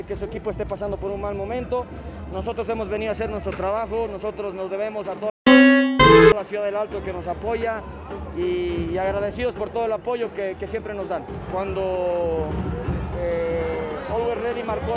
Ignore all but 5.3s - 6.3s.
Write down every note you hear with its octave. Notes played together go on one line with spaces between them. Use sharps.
C4 C#4
G1 E3 G#4 A4 C5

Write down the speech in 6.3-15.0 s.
la ciudad del Alto que nos apoya y, agradecidos por todo el apoyo que, siempre nos dan. Cuando eh, Ready marcó